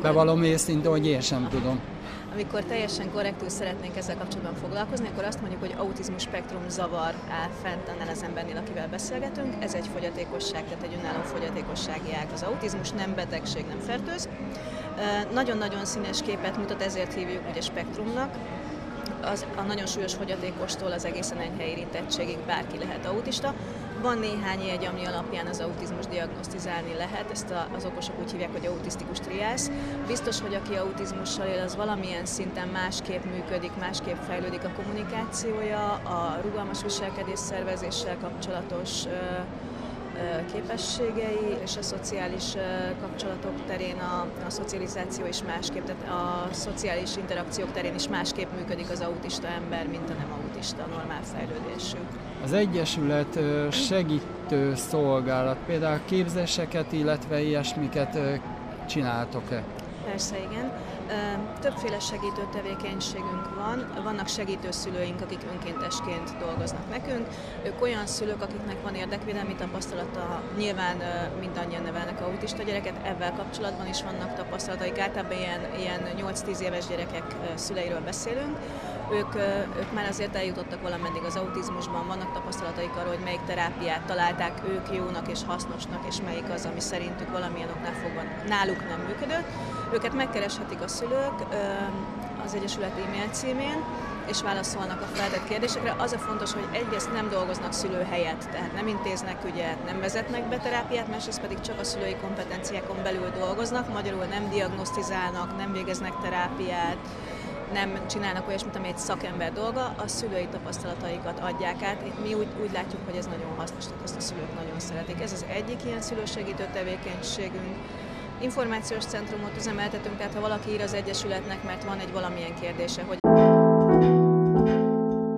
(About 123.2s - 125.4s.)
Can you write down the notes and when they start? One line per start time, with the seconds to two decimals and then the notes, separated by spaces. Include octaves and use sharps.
123.24 E3 A3 C4 E4 G4
123.89 E3 B3 F#4
124.54 A3 C4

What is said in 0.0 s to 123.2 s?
Bevallom őszintén, hogy én sem tudom. Amikor teljesen korrektül szeretnénk ezzel kapcsolatban foglalkozni, akkor azt mondjuk, hogy autizmus spektrum zavar áll fent annál az embernél, akivel beszélgetünk. Ez egy fogyatékosság, tehát egy önálló fogyatékossági ág. Az autizmus nem betegség, nem fertőz. Nagyon-nagyon színes képet mutat, ezért hívjuk ugye spektrumnak az, a nagyon súlyos fogyatékostól az egészen enyhe érintettségig bárki lehet autista. Van néhány jegy, ami alapján az autizmus diagnosztizálni lehet, ezt a, az okosok úgy hívják, hogy autisztikus triász. Biztos, hogy aki autizmussal él, az valamilyen szinten másképp működik, másképp fejlődik a kommunikációja, a rugalmas viselkedés szervezéssel kapcsolatos képességei és a szociális kapcsolatok terén a, a szocializáció is másképp, tehát a szociális interakciók terén is másképp működik az autista ember, mint a nem autista normál fejlődésű. Az Egyesület segítő szolgálat, például képzéseket, illetve ilyesmiket csináltok-e? Persze, igen. Többféle segítő tevékenységünk van. Vannak segítő szülőink, akik önkéntesként dolgoznak nekünk. Ők olyan szülők, akiknek van érdekvédelmi tapasztalata, nyilván mindannyian nevelnek autista gyereket, ebben kapcsolatban is vannak tapasztalataik. Általában ilyen, ilyen 8-10 éves gyerekek szüleiről beszélünk. Ők, ők már azért eljutottak valameddig az autizmusban, vannak tapasztalataik arról, hogy melyik terápiát találták ők jónak és hasznosnak, és melyik az, ami szerintük valamilyen oknál fogva náluk nem működött. Őket megkereshetik a szülők az Egyesület e-mail címén, és válaszolnak a feltett kérdésekre. Az a fontos, hogy egyrészt nem dolgoznak szülő helyett, tehát nem intéznek ügyet, nem vezetnek be terápiát, másrészt pedig csak a szülői kompetenciákon belül dolgoznak, magyarul nem diagnosztizálnak, nem végeznek terápiát, nem csinálnak olyasmit, ami egy szakember dolga, a szülői tapasztalataikat adják át. Mi úgy, úgy látjuk, hogy ez nagyon hasznos, tehát ezt a szülők nagyon szeretik. Ez az egyik ilyen szülősegítő tevékenységünk. Információs centrumot üzemeltetünk, tehát ha valaki ír az Egyesületnek, mert van egy valamilyen kérdése, hogy